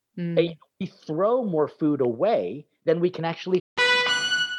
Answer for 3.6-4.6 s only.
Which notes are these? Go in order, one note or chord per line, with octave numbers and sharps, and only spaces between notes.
B4
F#6